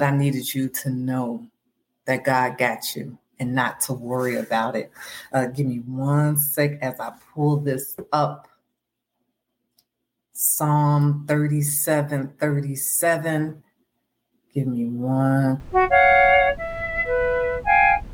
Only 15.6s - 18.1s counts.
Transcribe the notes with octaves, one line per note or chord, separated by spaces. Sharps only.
F#4
C#5 F5 F#5
E5
B4 E5
F5 G5 G#5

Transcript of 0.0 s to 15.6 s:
I needed you to know that God got you and not to worry about it. Uh, give me one sec as I pull this up. Psalm 37 37. Give me one